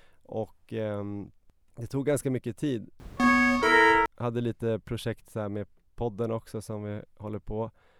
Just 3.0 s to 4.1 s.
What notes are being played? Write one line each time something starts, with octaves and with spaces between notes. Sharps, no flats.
B3 C#5
E4 A4 A#4